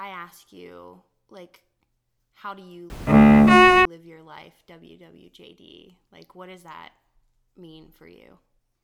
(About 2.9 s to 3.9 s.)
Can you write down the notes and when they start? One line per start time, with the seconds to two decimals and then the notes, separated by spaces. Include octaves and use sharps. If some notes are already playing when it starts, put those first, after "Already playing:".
3.07 D2
3.48 F#4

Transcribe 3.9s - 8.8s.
live your life WWJD? Like what does that mean for you?